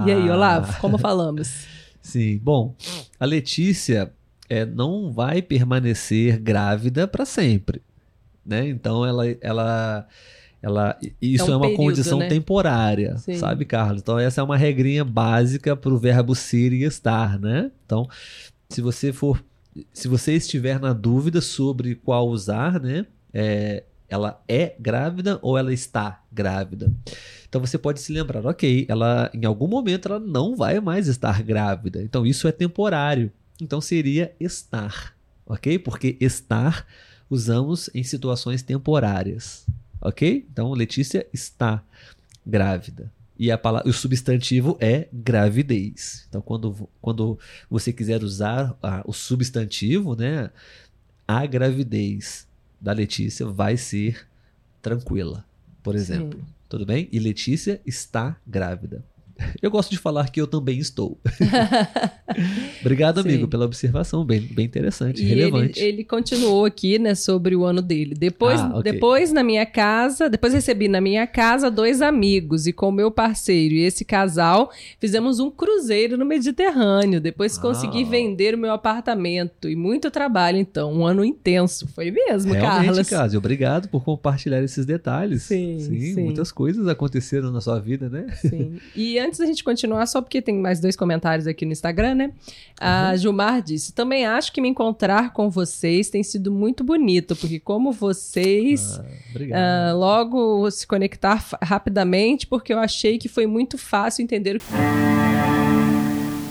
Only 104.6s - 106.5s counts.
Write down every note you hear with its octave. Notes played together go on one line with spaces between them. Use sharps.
F2 A2 D3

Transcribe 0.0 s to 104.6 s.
E aí, ah. Olavo, como falamos? Sim, bom, a Letícia é, não vai permanecer grávida para sempre, né? Então ela, ela, ela, isso é, um é uma período, condição né? temporária, Sim. sabe, Carlos? Então essa é uma regrinha básica para o verbo ser e estar, né? Então, se você for, se você estiver na dúvida sobre qual usar, né? É, ela é grávida ou ela está grávida. Então você pode se lembrar, ok, ela em algum momento ela não vai mais estar grávida. Então isso é temporário. Então seria estar, ok? Porque estar usamos em situações temporárias, ok? Então Letícia está grávida. E a palavra, o substantivo é gravidez. Então, quando, quando você quiser usar a, o substantivo, né, a gravidez da Letícia vai ser tranquila, por exemplo. Sim. Tudo bem? E Letícia está grávida. Eu gosto de falar que eu também estou. Obrigado, Sim. amigo, pela observação, bem, bem interessante, e relevante. Ele, ele, continuou aqui, né, sobre o ano dele. Depois, ah, okay. depois na minha casa, depois recebi na minha casa dois amigos e com meu parceiro e esse casal fizemos um cruzeiro no Mediterrâneo. Depois ah. consegui vender o meu apartamento e muito trabalho, então, um ano intenso. Foi mesmo, Realmente, Carlos. Carlos, obrigado por compartilhar esses detalhes. Sim, sim, sim, muitas coisas aconteceram na sua vida, né? Sim. E antes da gente continuar, só porque tem mais dois comentários aqui no Instagram, né? A uhum. Gilmar disse: Também acho que me encontrar com vocês tem sido muito bonito, porque como vocês ah, uh, logo se conectar rapidamente, porque eu achei que foi muito fácil entender o